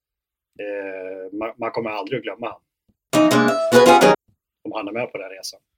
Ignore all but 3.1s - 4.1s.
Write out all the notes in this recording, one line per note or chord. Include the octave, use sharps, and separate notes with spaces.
E3 F3 D#4
C3 G#3 A#3 D4
E5
B3 F#4 G#4 A4 B4 G#5
C#4 F4 G4 G#4 F#5 G#5
D#3 F#3 G3 D#4 G#4 A#4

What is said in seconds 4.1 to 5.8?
Om han är med på den här resan.